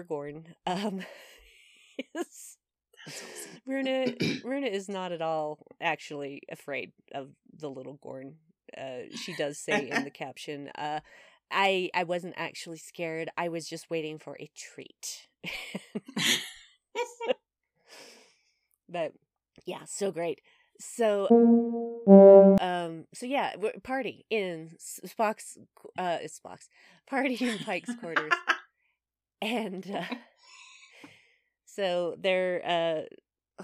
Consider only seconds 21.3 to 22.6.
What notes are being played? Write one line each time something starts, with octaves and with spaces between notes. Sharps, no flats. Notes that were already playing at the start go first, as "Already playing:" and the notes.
Already playing: A#3
G3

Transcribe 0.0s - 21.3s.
gorn um is awesome. Runa Runa is not at all actually afraid of the little Gorn. Uh, she does say in the caption, uh, "I I wasn't actually scared. I was just waiting for a treat." but yeah, so great. So